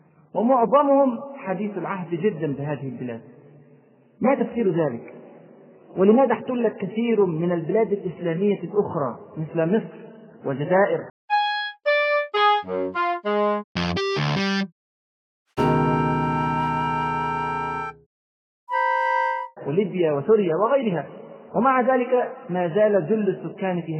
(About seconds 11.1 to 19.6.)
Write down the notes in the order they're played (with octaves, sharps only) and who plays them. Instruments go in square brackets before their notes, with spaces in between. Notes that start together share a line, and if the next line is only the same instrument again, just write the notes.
[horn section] G#5
D5
G#4
F#2
F4
G#3
[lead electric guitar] F2
G4
D2
G3
[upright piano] C#2 B2 D#3 [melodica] A4 G5 [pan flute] A#5
[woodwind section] C5 A#5 B5